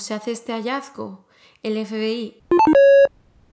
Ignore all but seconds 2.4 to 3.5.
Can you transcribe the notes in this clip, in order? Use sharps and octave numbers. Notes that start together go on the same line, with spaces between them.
F4
A5
D#4
C#5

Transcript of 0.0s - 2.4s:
se hace este hallazgo, el FBI